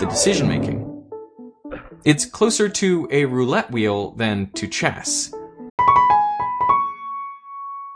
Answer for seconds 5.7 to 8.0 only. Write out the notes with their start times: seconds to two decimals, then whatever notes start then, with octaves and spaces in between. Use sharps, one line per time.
5.79 B5
5.88 C#6
5.96 B5
6.10 G#5
6.40 B5
6.61 B5
6.69 C#6